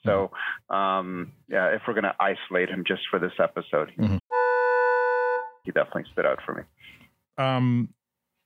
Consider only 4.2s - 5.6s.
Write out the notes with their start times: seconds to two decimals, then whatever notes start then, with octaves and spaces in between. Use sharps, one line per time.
4.32 B4 A5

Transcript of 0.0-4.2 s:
So, um, yeah, if we're gonna isolate him just for this episode, he, Mhm.